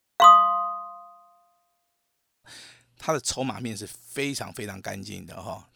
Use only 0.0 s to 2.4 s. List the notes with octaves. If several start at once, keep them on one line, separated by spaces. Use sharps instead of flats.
F5 C6 D#6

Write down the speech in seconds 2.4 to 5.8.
它的筹码面是非常非常干净的哈。